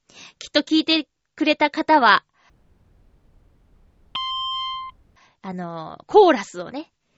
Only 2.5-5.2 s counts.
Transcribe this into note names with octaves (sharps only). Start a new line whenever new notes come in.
C6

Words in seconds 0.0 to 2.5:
きっと聞いてくれた方は、